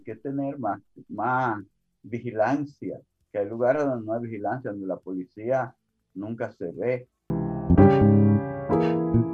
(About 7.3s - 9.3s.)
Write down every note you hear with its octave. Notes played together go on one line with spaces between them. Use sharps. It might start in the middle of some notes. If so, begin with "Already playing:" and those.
Already playing: C#2 C3 E3
F2
G2 C#3 G3 C#4 G4
G#2
E3 A#3 E4 G#4
A#2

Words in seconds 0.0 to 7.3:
que tener más, más vigilancia, que hay lugares donde no hay vigilancia, donde la policía nunca se ve.